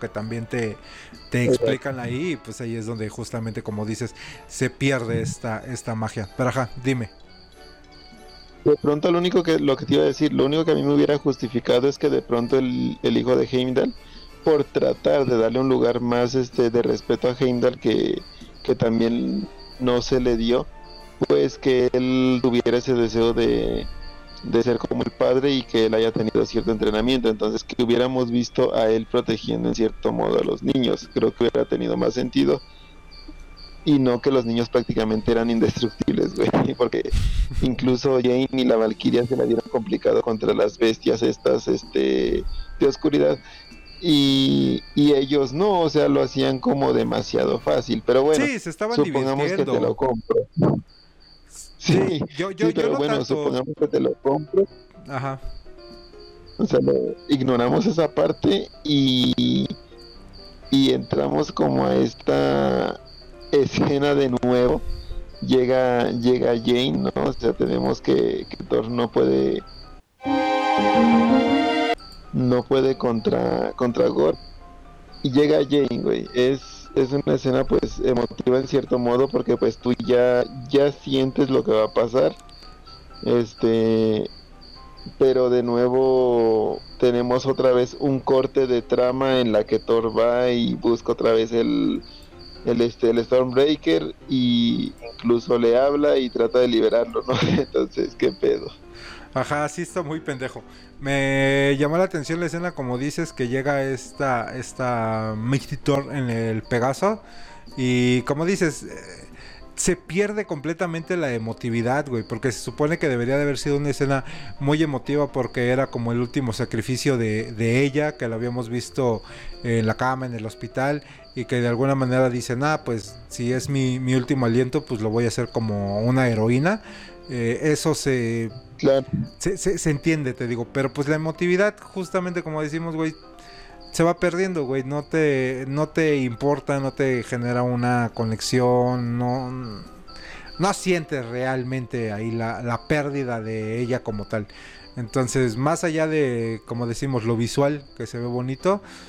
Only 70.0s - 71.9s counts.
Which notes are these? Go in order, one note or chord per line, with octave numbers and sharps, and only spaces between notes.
C#4 D#4 G#4 C5 G5
G#3
A#3
A#3
C4 D#4 A#4 F5
C#4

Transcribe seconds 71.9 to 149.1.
no puede contra contra Gore. Y llega Jane güey. Es es una escena pues emotiva en cierto modo porque pues tú ya ya sientes lo que va a pasar este pero de nuevo tenemos otra vez un corte de trama en la que Thor va y busca otra vez el el este el Stormbreaker y incluso le habla y trata de liberarlo, ¿no? Entonces, qué pedo. Ajá, sí está muy pendejo. Me llamó la atención la escena como dices que llega esta esta Thor en el Pegaso y como dices eh, se pierde completamente la emotividad, güey, porque se supone que debería de haber sido una escena muy emotiva porque era como el último sacrificio de, de ella, que la habíamos visto en la cama, en el hospital, y que de alguna manera dicen, ah, pues si es mi, mi último aliento, pues lo voy a hacer como una heroína. Eh, eso se, Claro. se, se- se entiende, te digo, pero pues la emotividad, justamente como decimos, güey, se va perdiendo, güey, no te, no te importa, no te genera una conexión, no, no sientes realmente ahí la, la pérdida de ella como tal. Entonces, más allá de, como decimos, lo visual, que se ve bonito,